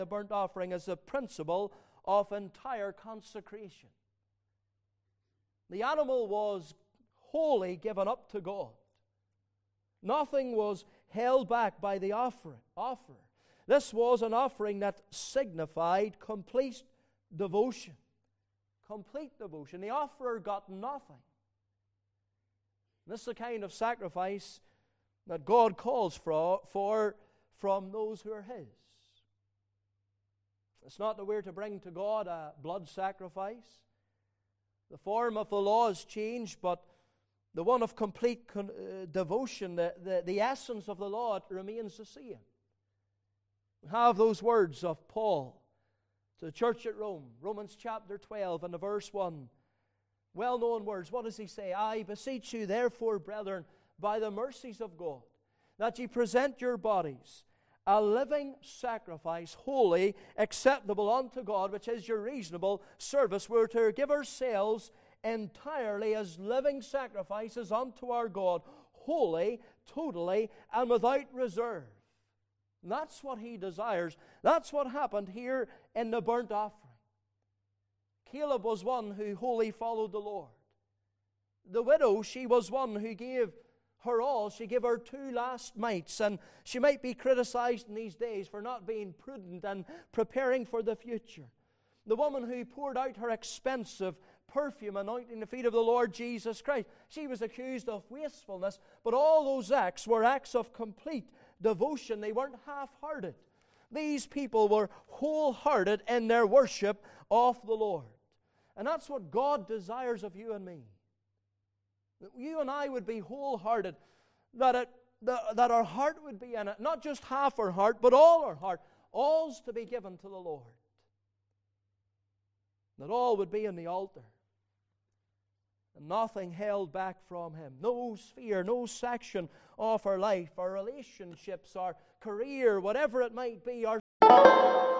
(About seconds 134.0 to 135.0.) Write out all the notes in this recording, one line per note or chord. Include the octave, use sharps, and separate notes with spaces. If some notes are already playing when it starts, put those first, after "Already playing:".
A4
B3
C#5
C5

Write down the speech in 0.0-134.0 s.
the burnt offering is the principle of entire consecration. The animal was wholly given up to God. Nothing was held back by the offer. This was an offering that signified complete devotion. Complete devotion. The offerer got nothing. This is the kind of sacrifice that God calls for, for from those who are His. It's not that we're to bring to God a blood sacrifice. The form of the law has changed, but the one of complete con- uh, devotion, the, the, the essence of the Lord remains the same. We have those words of Paul to the church at Rome, Romans chapter 12 and the verse 1. Well known words. What does he say? I beseech you, therefore, brethren, by the mercies of God, that ye present your bodies a living sacrifice, holy, acceptable unto God, which is your reasonable service. We're to give ourselves entirely as living sacrifices unto our God, holy, totally, and without reserve. And that's what he desires. That's what happened here in the burnt offering. Caleb was one who wholly followed the Lord. The widow, she was one who gave her all. She gave her two last mites, and she might be criticized in these days for not being prudent and preparing for the future. the woman who poured out her expensive perfume anointing the feet of the Lord Jesus Christ. She was accused of wastefulness, but all those acts were acts of complete devotion. They weren't half hearted. These people were wholehearted in their worship of the Lord. And that's what God desires of you and me. You and I would be wholehearted, that, it, that our heart would be in it, not just half our heart, but all our heart, all's to be given to the Lord. That all would be in the altar and nothing held back from Him. No sphere, no section of our life, our relationships, our career, whatever it might be, our